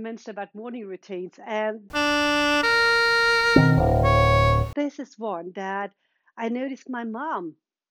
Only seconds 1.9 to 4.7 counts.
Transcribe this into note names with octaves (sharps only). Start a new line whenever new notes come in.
D4
A#4
B2 D#3 C4
D1
C#5